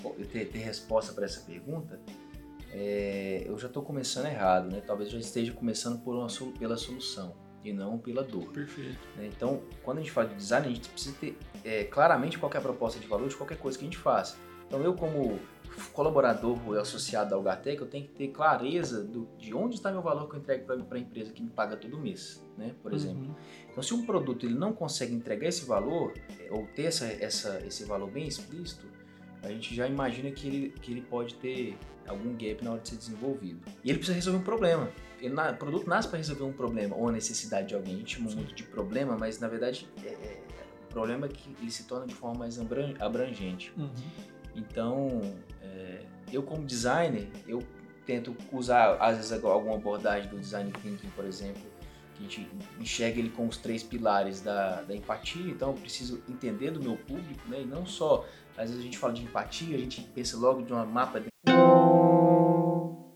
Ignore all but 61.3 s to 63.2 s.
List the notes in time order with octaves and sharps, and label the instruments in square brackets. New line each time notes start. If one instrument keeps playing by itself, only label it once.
[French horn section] E3 F3 [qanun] C4 F#5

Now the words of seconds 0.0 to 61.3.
ter, ter resposta para essa pergunta, é, eu já estou começando errado, né? Talvez eu já esteja começando por uma, pela solução e não pela dor. Perfeito. né? Então, quando a gente fala de design, a gente precisa ter é, claramente qual é a proposta de valor de qualquer coisa que a gente faça. Então, eu como colaborador associado ao Algatec, eu tenho que ter clareza do, de onde está meu valor que eu entrego para a empresa que me paga todo mês, né? Por exemplo. Uhum. Então, se um produto ele não consegue entregar esse valor é, ou ter essa, essa, esse valor bem explícito, a gente já imagina que ele, que ele pode ter algum gap na hora de ser desenvolvido. E ele precisa resolver um problema. Ele, o produto nasce para resolver um problema ou a necessidade de alguém. A gente chama muito de problema, mas na verdade é, é, o problema é que ele se torna de forma mais abrangente. Uhum. Então, é, eu como designer, eu tento usar às vezes alguma abordagem do design thinking, por exemplo, que a gente enxerga ele com os três pilares da, da empatia, então eu preciso entender do meu público, né? E não só, às vezes a gente fala de empatia, a gente pensa logo de uma mapa da